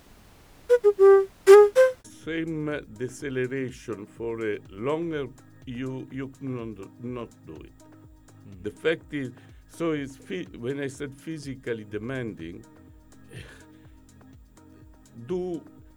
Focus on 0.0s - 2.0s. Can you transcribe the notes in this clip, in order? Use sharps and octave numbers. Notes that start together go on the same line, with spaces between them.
B4
G#4
G4
G4
G#4
C5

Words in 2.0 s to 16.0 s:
same deceleration for a longer you you cannot not do it. The fact is, so it's when I said physically demanding, do